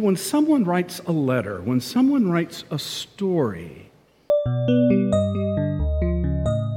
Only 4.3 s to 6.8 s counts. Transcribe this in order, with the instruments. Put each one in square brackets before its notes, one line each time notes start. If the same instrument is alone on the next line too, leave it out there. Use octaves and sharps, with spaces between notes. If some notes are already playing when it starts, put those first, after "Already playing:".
Already playing: [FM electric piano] D5
B2
B3
G3
G2 D#5
G3
D3
D2
F3
C#3
A2 D#5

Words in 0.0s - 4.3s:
when someone writes a letter, when someone writes a story,